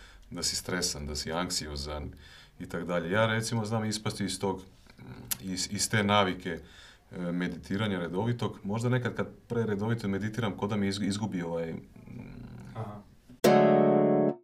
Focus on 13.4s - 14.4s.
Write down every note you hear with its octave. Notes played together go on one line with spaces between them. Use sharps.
D3 F#3 G#3 A3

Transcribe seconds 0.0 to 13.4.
da si stresan, da si anksiozan i tak dalje. Ja recimo znam ispasti iz tog, iz, iz te navike e, meditiranja redovitog. Možda nekad kad preredovito meditiram, ko da mi izgu- izgubi ovaj Aha.